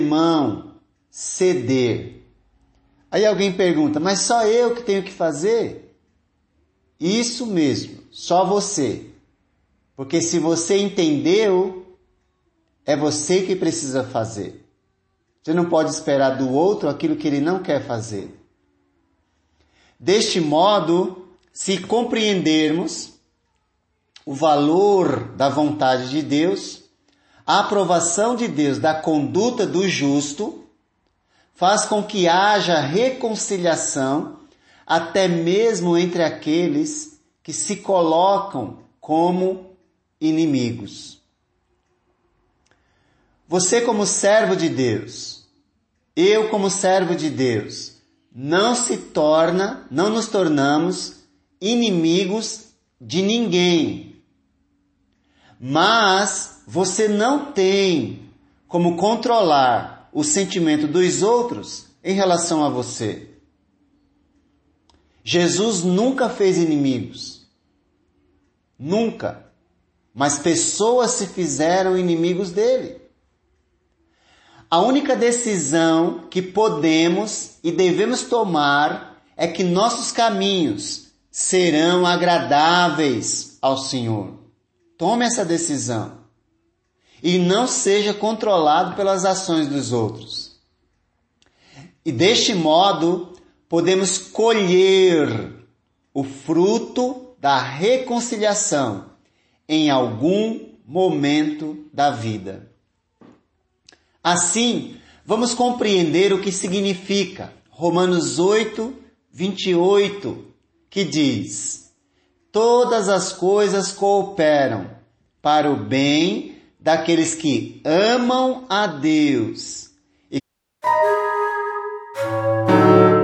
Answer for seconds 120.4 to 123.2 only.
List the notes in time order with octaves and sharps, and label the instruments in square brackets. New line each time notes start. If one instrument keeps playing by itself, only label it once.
[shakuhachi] D#5 [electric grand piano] A#5 B5
[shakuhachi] G#4
[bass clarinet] A2 [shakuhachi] C#5
[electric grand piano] D3 F#3 D#4 [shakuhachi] A4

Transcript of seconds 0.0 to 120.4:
mão, ceder. Aí alguém pergunta, mas só eu que tenho que fazer? Isso mesmo, só você. Porque se você entendeu, é você que precisa fazer. Você não pode esperar do outro aquilo que ele não quer fazer. Deste modo, se compreendermos o valor da vontade de Deus, a aprovação de Deus da conduta do justo faz com que haja reconciliação até mesmo entre aqueles que se colocam como inimigos. Você, como servo de Deus, eu, como servo de Deus, não se torna, não nos tornamos inimigos de ninguém. Mas você não tem como controlar o sentimento dos outros em relação a você. Jesus nunca fez inimigos. Nunca mas pessoas se fizeram inimigos dele. A única decisão que podemos e devemos tomar é que nossos caminhos serão agradáveis ao Senhor. Tome essa decisão e não seja controlado pelas ações dos outros. E deste modo, podemos colher o fruto da reconciliação em algum momento da vida. Assim, vamos compreender o que significa Romanos 8, 28, que diz: Todas as coisas cooperam para o bem daqueles que amam a Deus e